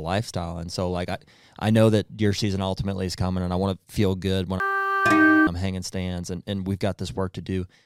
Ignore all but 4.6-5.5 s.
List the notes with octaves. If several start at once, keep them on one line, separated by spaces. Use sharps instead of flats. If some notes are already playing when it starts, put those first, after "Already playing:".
Already playing: G4
F4
D#4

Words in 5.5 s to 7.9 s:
I'm hanging stands. And and we've got this work to do.